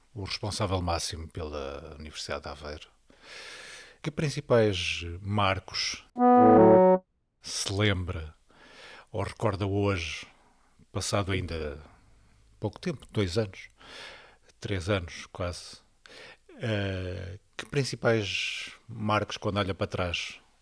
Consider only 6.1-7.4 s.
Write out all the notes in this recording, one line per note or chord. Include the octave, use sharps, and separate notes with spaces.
B3
A2
F#3